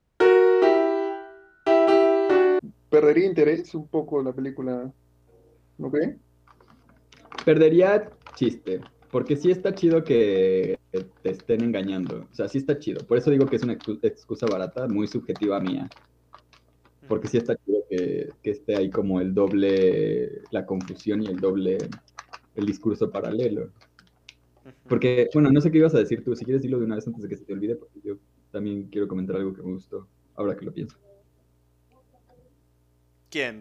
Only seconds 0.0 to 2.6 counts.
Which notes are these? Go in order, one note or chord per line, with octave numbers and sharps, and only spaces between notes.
F#4 A#4
E4 G4
E4 G4
E4 G4
D4 F#4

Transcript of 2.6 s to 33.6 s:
perdería interés un poco la película, ¿no cree? Perdería chiste, porque sí está chido que te estén engañando. O sea, sí está chido. Por eso digo que es una excusa barata, muy subjetiva mía. Porque sí está chido que, esté ahí como el doble, la confusión y el doble, el discurso paralelo. Porque, bueno, no sé qué ibas a decir tú. Si quieres decirlo de una vez antes de que se te olvide, porque yo también quiero comentar algo que me gustó, ahora que lo pienso. ¿Quién?